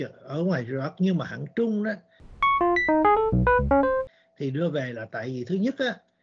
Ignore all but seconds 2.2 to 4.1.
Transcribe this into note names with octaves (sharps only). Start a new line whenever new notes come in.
C#6
F4
B6
D#4
G#4
A4
B1
B4
C#2
C#4
C5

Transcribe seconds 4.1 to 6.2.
thì đưa về là tại vì thứ nhất á